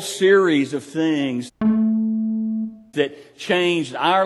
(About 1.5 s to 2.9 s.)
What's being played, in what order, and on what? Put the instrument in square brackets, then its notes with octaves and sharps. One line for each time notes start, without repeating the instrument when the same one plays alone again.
[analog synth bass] A3